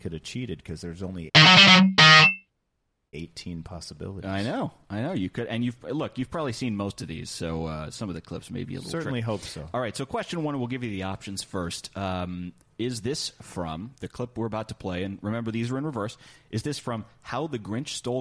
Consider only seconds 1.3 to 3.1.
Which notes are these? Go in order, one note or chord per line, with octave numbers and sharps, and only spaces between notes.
D#3
F#3
G3
F#3
D#3